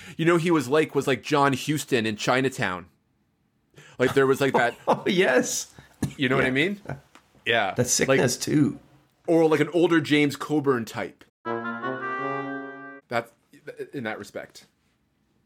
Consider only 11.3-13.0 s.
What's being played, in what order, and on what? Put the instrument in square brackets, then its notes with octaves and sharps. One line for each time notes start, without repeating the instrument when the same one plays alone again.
[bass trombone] A#2 [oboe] E4
[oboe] F4
[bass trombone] C3 [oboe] F#4
[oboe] G4
[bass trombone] C#3